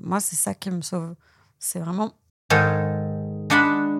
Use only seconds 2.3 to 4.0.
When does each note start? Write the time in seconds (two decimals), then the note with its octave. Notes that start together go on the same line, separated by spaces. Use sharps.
2.50 G#2 D#3 G#3 A4
3.50 G#3 D4 F#5 A5 B5